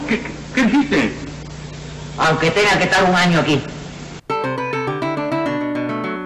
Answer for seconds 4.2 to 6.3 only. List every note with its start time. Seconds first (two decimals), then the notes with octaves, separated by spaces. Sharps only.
4.30 G3 A4
4.44 C3 C5
4.58 C3 B4
4.73 C3 A4
4.87 D3 G4
5.02 D3 E4
5.17 A3 D4
5.32 D3 E4
5.46 B2 D4
5.61 B2
5.75 B2
5.89 A3
6.04 F#3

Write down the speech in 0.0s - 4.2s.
¿Qué, qué, qué dijiste? aunque tenga que estar un año aquí.